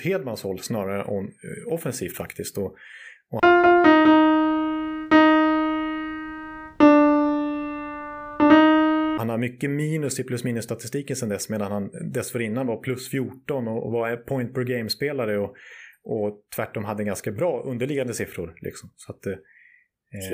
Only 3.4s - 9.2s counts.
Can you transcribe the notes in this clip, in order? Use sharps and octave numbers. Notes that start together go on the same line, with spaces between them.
F4
F4
D#4
D#4
D#4
D4
D4
D#4